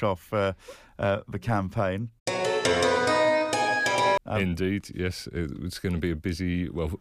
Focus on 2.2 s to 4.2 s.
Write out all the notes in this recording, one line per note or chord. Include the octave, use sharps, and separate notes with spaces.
F#3
A4
F2
B3
D#4
G#5
G3
G3